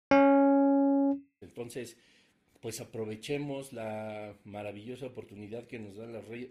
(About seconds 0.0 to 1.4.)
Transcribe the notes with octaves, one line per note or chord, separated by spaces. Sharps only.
C#4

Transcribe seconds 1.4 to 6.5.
Entonces, pues aprovechemos la maravillosa oportunidad que nos dan las,